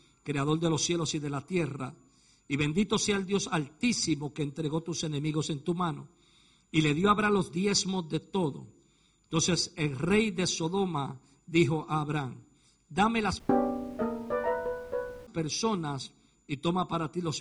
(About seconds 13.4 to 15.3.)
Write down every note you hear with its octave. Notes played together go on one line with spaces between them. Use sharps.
B3 C#4 D4 G4
A#3 A4 D#5
B4 D5
B4 E5 A#5
B4
B4 C#5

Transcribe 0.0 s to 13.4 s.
creador de los cielos y de la tierra, y bendito sea el Dios Altísimo que entregó tus enemigos en tu mano. Y le dio Abraham los diezmos de todo. Entonces el rey de Sodoma dijo a Abraham, dame las